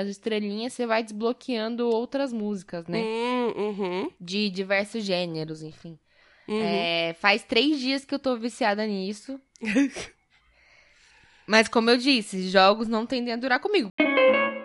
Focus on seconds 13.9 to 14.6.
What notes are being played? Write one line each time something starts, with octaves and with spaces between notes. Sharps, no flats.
D#4
C#4
C5
A2
C#5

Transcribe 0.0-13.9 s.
as estrelinhas, você vai desbloqueando outras músicas, né? Hum, uhum, De diversos gêneros, enfim. Uhum. É, faz três dias que eu tô viciada nisso. Mas como eu disse, jogos não tendem a durar comigo.